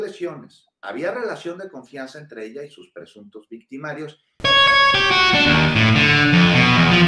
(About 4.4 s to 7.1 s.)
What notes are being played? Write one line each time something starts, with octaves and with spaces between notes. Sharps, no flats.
C#5
C#5
G4
F#4
D4
D#2
A2
D3
F2
B2
E2
F3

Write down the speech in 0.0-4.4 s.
lesiones, había relación de confianza entre ella y sus presuntos victimarios,